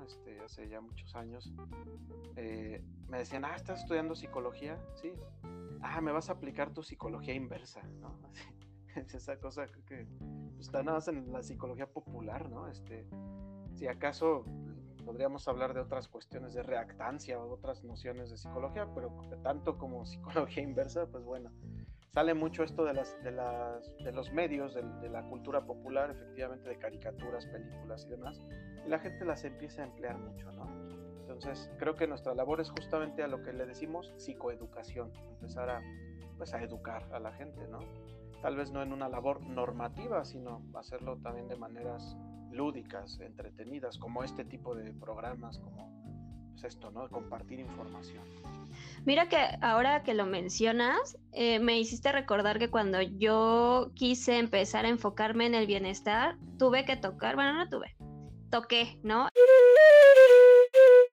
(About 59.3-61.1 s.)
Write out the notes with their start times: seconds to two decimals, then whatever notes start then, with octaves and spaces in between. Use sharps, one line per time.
59.37 B4
59.47 C5
59.59 B4
59.76 D#5
59.90 D5
60.02 C#5
60.15 C5
60.28 B4
60.75 C5
60.87 B4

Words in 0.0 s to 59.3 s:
Este, hace ya muchos años. Eh, me decían, ah, ¿estás estudiando psicología? Sí. Ah, me vas a aplicar tu psicología inversa, ¿no? Esa cosa que pues, está nada más en la psicología popular, ¿no? Este, si acaso podríamos hablar de otras cuestiones de reactancia o otras nociones de psicología, pero tanto como psicología inversa, pues bueno, sale mucho esto de, las, de, las, de los medios, de, la cultura popular, efectivamente, de caricaturas, películas y demás, y la gente las empieza a emplear mucho, ¿no? Entonces, creo que nuestra labor es justamente a lo que le decimos psicoeducación, empezar a, pues, a educar a la gente, ¿no? Tal vez no en una labor normativa, sino hacerlo también de maneras lúdicas, entretenidas, como este tipo de programas, como pues esto, ¿no? Compartir información. Mira que ahora que lo mencionas, eh, me hiciste recordar que cuando yo quise empezar a enfocarme en el bienestar, tuve que tocar, bueno, no tuve, toqué, ¿no?